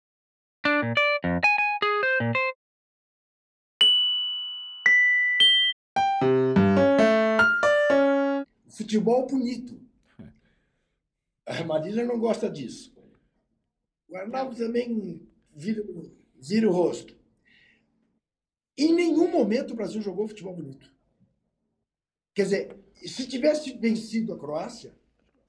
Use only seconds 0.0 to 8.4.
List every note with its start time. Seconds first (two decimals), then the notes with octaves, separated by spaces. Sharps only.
0.65 D4
0.82 A#2
0.97 D5
1.24 F2
1.44 G#5
1.58 G#5
1.82 G#4
2.03 C5
2.20 A#2
2.35 C5
3.81 F#7
4.86 B6
5.40 G7
5.96 G5
6.21 C3
6.56 G2
6.77 C#4
6.99 A3
7.39 F6
7.63 D5
7.90 C#4